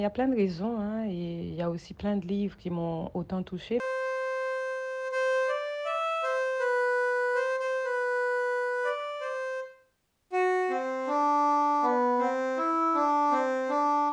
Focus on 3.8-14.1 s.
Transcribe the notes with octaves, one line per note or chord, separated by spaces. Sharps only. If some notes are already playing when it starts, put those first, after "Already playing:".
Already playing: C5
C5
D5
E5
C5
B4
C5
C5
B4
D5
C5
F#4
C4
D4
B3
C4
E4
D4
C4
D4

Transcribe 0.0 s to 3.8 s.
a plein de raisons, hein, et il y a aussi plein de livres qui m'ont autant touché,